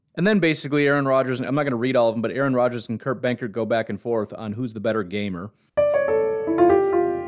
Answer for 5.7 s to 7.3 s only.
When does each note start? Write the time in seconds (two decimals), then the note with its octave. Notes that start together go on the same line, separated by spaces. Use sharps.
5.77 D5
5.94 C#5
6.08 A4
6.47 E4
6.58 F4
6.70 G4
6.93 F4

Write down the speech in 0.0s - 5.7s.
And then basically Aaron Rodgers, I'm not going to read all of them, but Aaron Rodgers and Kurt Benkert go back and forth on who's the better gamer.